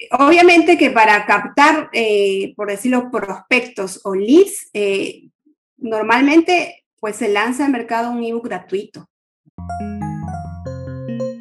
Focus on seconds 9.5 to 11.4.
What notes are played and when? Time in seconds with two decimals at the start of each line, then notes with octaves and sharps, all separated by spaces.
9.58 F2
9.69 F5
9.80 G#3
10.01 D#3 G#5
10.23 F2
10.28 F#5
10.33 F5
10.45 F2
10.65 C3 C5
10.87 C3
11.08 A#3
11.20 C5